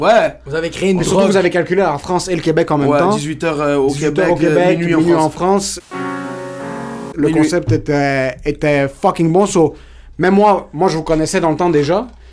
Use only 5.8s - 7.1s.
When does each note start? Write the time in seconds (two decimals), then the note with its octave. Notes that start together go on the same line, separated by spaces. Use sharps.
5.91 C3 F#3 C#4 F#4
6.25 C3 F#3 C#4 F#4
6.59 C#2 C#3 F3 A#3
6.94 C#3 F3 A#3